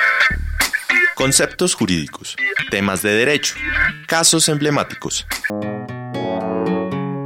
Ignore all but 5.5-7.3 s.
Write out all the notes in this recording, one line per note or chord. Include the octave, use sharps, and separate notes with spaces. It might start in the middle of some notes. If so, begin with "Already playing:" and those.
Already playing: G#2
B2
B2
F#2 A2 C#4
C#4
F#3
C#3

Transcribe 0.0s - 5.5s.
Conceptos jurídicos, temas de derecho, casos emblemáticos.